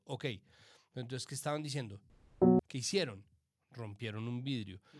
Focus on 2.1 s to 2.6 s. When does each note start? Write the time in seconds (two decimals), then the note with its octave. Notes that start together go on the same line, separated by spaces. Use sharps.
2.42 B2 F#3